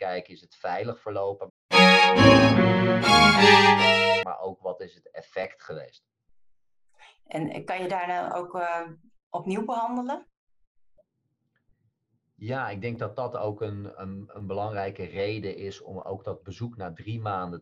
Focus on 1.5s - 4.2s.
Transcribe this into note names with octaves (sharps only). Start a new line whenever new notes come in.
F#3 A#4 C#5 G#5 D#6
A1 D#2 C4 C#5 G#5
A#2 F#3
D#2 G#3 F5 G#5 C#6 F6
G#2 G3 G4 G#4 A5 A#5
A#4 E5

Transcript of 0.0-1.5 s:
kijken, is het veilig verlopen,